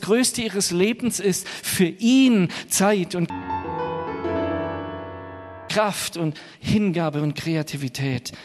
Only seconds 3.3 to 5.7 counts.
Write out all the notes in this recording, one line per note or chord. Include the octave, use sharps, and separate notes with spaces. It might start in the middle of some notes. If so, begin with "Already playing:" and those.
Already playing: F#2 A5
F#2
A5
E3
B4
E3
F#2 A4
F#2 E4
D4
E3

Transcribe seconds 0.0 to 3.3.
Größte ihres Lebens ist, für ihn Zeit und